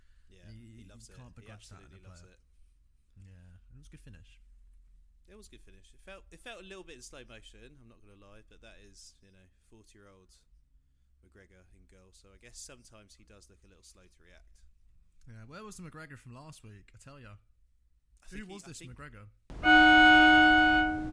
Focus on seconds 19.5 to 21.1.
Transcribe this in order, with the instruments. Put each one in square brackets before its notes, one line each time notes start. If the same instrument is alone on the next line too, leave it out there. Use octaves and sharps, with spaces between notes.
[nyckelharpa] D#4 F#5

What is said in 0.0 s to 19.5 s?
Yeah, he you loves it. can't He begrudge that absolutely loves player. it. Yeah, it was a good finish. It was a good finish. It felt it felt a little bit in slow motion. I'm not going to lie, but that is you know 40 year old McGregor in goal. So I guess sometimes he does look a little slow to react. Yeah, where was the McGregor from last week? I tell you, who think he- was I this think, McGregor?